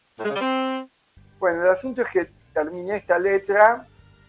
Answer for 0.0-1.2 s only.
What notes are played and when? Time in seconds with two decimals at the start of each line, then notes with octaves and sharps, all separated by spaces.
0.19 A2
0.24 G#3
0.30 C#3
0.36 G3
0.41 C4